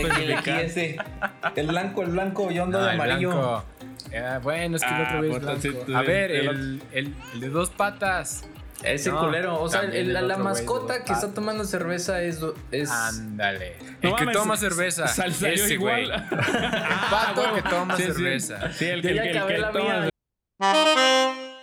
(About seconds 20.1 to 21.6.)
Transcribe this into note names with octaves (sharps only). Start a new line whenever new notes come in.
G3
D#4
D#4
C4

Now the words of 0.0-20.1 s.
especificar. ese. El blanco, el blanco, yo ando No, de el amarillo. Eh, bueno, es que el Ah, otro sí, blanco. A ver, el el, de dos patas. Ese No, culero. O sea, también el- el la, la mascota que está tomando cerveza es. es Ándale. No el que mames, toma cerveza. sal- salió ese igual. El pato que toma Sí, sí. cerveza. Sí, el yo que, ya el que- el acabé que la toma mía, yo ya